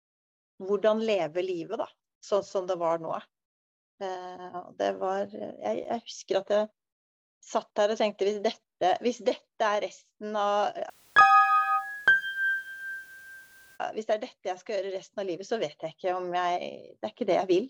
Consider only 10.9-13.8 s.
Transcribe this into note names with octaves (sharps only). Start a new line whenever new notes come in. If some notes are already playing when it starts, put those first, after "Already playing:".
G5 D#6 G#6
G6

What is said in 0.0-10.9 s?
hvordan leve livet, da. Sånn som det var nå. Eh, det var jeg, jeg, husker at jeg satt her og tenkte hvis dette hvis dette er resten av